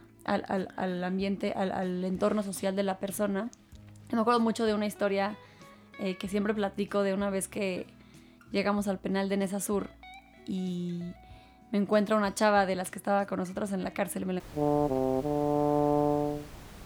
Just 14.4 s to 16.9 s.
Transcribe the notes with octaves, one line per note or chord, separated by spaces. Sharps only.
D3
C3
D3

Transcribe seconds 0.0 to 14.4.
al, al- al ambiente, al, al entorno social de la persona. Me acuerdo mucho de una historia eh, que siempre platico de una vez que llegamos al penal de Nesa Sur y me encuentro una chava de las que estaba con nosotros en la cárcel, me la